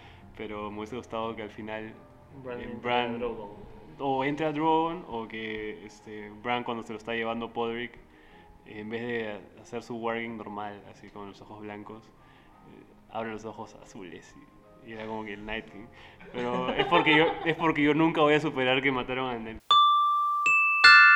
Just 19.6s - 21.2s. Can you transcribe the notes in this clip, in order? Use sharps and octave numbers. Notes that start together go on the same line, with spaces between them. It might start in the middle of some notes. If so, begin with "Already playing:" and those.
D6
E7
D6 F6 F#6 A6 C7 E7